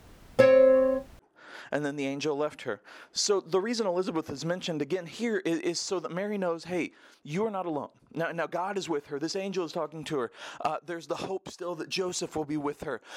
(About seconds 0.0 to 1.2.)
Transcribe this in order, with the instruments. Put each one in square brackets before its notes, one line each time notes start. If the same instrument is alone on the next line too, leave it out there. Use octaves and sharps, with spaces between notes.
[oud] C4 C#5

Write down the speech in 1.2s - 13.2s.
And then the angel left her. So the reason Elizabeth is mentioned again here is, is so that Mary knows, hey, you are not alone. Now, now God is with her. This angel is talking to her. Uh, there's the hope still that Joseph will be with her.